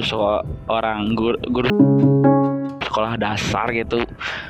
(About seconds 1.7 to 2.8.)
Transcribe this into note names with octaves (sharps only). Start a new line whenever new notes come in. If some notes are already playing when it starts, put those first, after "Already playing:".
Already playing: G#3
C#3
C#3
C#4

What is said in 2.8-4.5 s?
sekolah dasar gitu